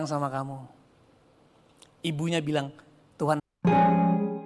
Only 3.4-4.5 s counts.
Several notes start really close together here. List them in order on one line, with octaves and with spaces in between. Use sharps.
F3 G#4 G3 C#4 G#3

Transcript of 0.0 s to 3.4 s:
sama kamu. Ibunya bilang, Tuhan